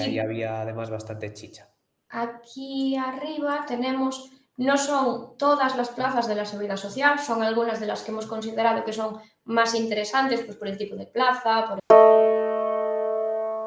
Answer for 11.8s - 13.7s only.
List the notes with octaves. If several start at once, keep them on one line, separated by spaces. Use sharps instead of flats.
A3 D#5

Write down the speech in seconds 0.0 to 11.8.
Que ahí había además bastante chicha. Aquí arriba tenemos, no son todas las plazas de la seguridad social, son algunas de las que hemos considerado que son más interesantes pues por el tipo de plaza, por